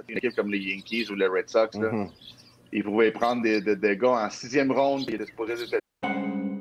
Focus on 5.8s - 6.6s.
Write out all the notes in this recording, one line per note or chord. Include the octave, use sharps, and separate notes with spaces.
C#2 G2 C#3 G#3 C5 F#5